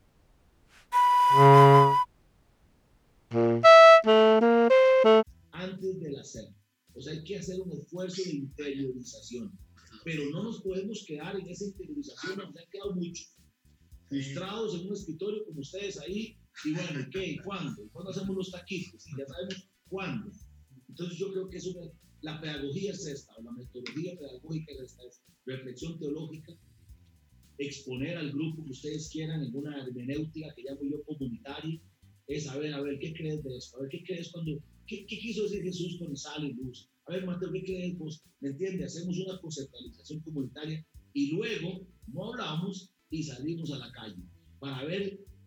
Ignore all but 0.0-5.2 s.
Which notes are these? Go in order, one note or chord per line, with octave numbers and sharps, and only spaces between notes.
B5
C#3
A#2
E5
A3
A#3
C5
A3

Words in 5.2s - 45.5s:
antes del hacer. O sea, hay que hacer un esfuerzo de interiorización. Pero no nos podemos quedar en esa interiorización, nos han quedado muchos frustrados en un escritorio como ustedes ahí, y bueno, ¿qué? ¿Cuándo? ¿Cuándo hacemos los taquitos? Y ya sabemos cuándo. Entonces yo creo que eso, la pedagogía es esta, o la metodología pedagógica es esta, es reflexión teológica, exponer al grupo que ustedes quieran en una hermenéutica que llamo yo comunitaria, es a ver, a ver, ¿qué crees de esto? A ver, ¿qué crees cuando, qué, qué quiso decir Jesús con sal y luz? A ver, Mateo, ¿qué crees vos? ¿Me entiendes? Hacemos una conceptualización comunitaria y luego no hablamos y salimos a la calle para ver